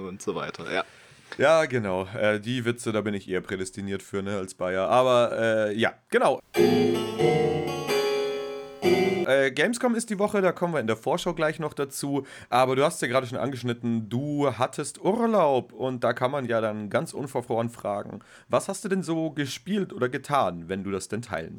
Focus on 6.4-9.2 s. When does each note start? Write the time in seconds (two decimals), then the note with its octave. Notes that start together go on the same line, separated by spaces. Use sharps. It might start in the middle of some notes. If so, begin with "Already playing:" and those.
6.54 E2 A2 F3 G#4 D5 G5
6.94 A3 A4
7.19 F2 D3 D#3
7.68 C#4
7.88 C4 C#4 G#4 B4 D5 G5
8.83 G2 B2 F3 B3 D4 D6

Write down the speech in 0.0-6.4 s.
und so weiter, ja. Ja, genau. Äh, die Witze, da bin ich eher prädestiniert für, ne, als Bayer. Aber äh, ja, genau.